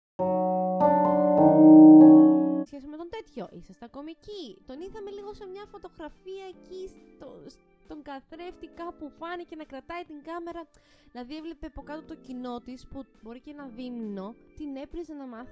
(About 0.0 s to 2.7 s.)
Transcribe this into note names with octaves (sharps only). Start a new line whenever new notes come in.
F#3
D4
C6
D#3
C#4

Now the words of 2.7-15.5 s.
σχέση με τον τέτοιο, είσαστε ακόμη εκεί. Τον είδαμε λίγο σε μια φωτογραφία εκεί στο, τον καθρέφτη κάπου φάνηκε να κρατάει την κάμερα. Δηλαδή έβλεπε από κάτω το κοινό της που μπορεί και ένα δίμηνο την έπριζε να μάθει